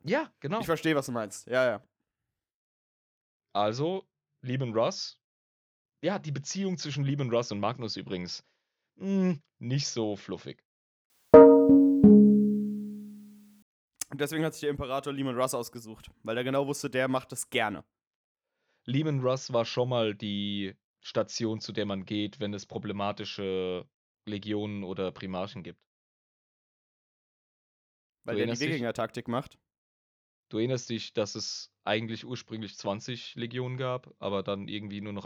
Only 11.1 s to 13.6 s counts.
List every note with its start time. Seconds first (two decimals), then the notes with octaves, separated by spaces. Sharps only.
11.34 C#4 A#4 D#5
11.69 C#4
12.04 G#3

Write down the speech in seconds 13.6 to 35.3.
Und deswegen hat sich der Imperator Lehman Russ ausgesucht, weil er genau wusste, der macht das gerne. Lehman Russ war schon mal die Station, zu der man geht, wenn es problematische Legionen oder Primarchen gibt. Weil Du der die? Wikinger-Taktik macht. Du erinnerst dich, dass es eigentlich ursprünglich 20 Legionen gab, aber dann irgendwie nur noch